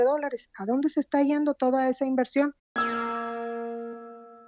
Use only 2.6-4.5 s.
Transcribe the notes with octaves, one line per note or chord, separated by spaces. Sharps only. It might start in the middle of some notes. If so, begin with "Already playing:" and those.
A#3 E6 G#6